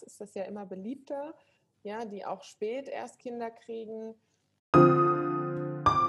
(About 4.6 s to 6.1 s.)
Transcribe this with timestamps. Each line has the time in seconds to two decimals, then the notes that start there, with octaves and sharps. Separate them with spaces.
4.74 D3 F3 C4 F4 D#6
5.86 D6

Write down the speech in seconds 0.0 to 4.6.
ist das ja immer beliebter, ja, die auch spät erst Kinder kriegen.